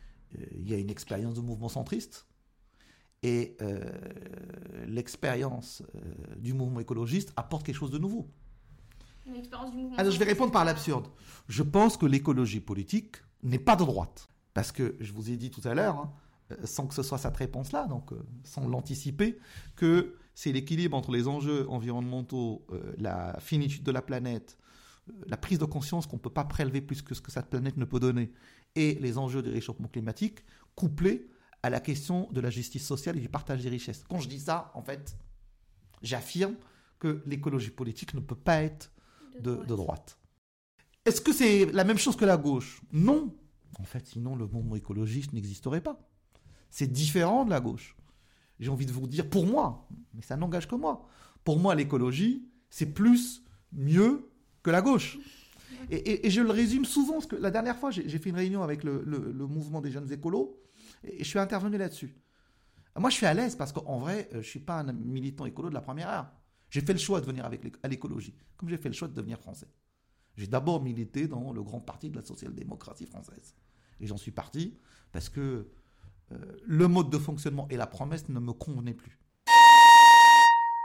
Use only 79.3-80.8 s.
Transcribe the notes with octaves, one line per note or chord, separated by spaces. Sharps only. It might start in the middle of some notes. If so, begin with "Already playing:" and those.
A#5